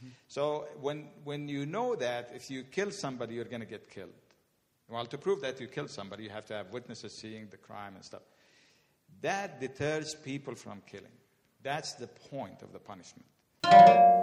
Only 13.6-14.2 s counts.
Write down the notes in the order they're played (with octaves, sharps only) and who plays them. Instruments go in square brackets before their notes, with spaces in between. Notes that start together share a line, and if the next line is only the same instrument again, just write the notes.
[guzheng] F4
G3
F#3
A#3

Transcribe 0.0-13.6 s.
So when, when you know that if you kill somebody, you're going to get killed. Well, to prove that you killed somebody, you have to have witnesses seeing the crime and stuff. That deters people from killing. That's the point of the punishment.